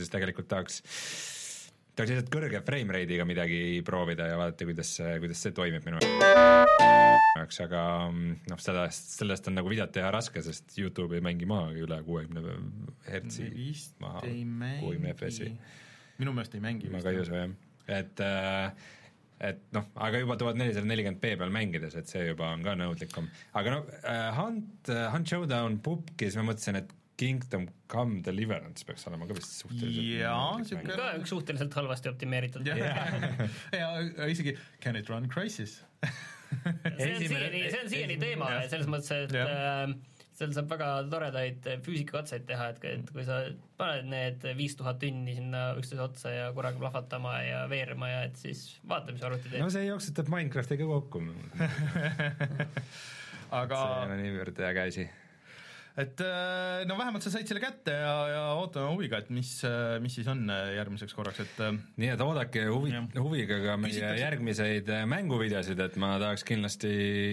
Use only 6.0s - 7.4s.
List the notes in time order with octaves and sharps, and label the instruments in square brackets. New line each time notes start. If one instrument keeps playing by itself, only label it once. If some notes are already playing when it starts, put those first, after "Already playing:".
[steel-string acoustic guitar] F#2 A3 B4
[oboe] G4 [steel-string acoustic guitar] D5
[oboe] B3
D#5
[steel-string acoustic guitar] A#2 F3 D4 [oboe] A5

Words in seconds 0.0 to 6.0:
siis tegelikult tahaks tahaks lihtsalt kõrge frame rate'iga midagi proovida ja vaadata, kuidas see, kuidas see toimib minu